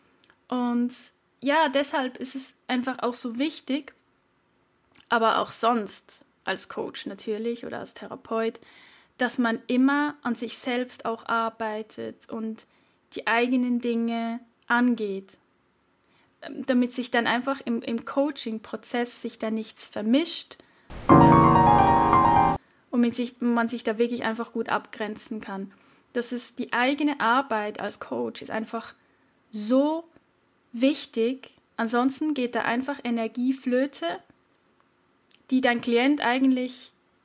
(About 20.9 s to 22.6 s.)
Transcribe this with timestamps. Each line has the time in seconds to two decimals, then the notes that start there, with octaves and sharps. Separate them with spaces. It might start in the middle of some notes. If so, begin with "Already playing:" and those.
21.09 E2 C#3 E3 A#3 C#4 C6
21.21 A#5
21.32 C#6
21.44 C6
21.55 A#5
21.67 G#5
21.78 G5
21.87 A#5
22.13 C6
22.25 A#5
22.36 G5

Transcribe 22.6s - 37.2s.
und man sich, man sich da wirklich einfach gut abgrenzen kann. Das ist die eigene Arbeit als Coach ist einfach so wichtig. Ansonsten geht da einfach Energie flöte, die dein Klient eigentlich